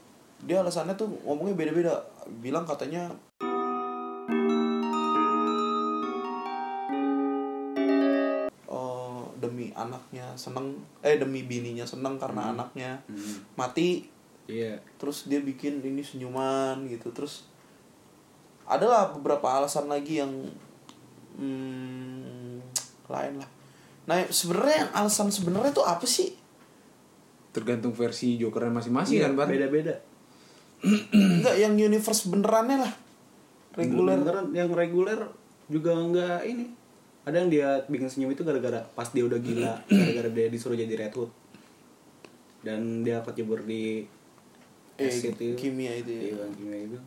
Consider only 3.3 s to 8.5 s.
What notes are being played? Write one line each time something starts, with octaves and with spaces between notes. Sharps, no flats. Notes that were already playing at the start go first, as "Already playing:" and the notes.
B3 E4 G4 D#6
A#3 D#4 G4
E6
A#5
D#6
D#6
A#3 D#4 G#4
E6
D#6
B3 G4 C#6
A#5
G5
C#4 G#4
C#4 G4 E5
D#5
C#5
D#5